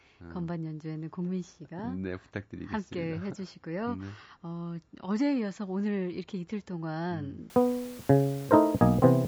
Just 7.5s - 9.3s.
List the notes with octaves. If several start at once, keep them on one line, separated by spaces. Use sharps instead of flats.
B3
C#3
A3 D#4 E4 A#4 C5
B1 A#3 D#5 G#5
C3 E3 B3 C4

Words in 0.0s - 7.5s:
음. 건반 연주에는 공민 씨가 네, 부탁드리겠습니다. 함께 해주시고요. 네. 어, 어제에 이어서 오늘 이렇게 이틀 동안 음.